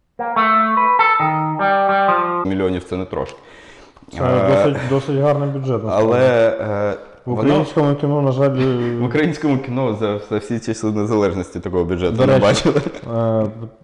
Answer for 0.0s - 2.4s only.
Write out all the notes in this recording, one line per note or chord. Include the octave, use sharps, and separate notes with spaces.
A#3
A3
B4
A4
D#3
G3
G3
F3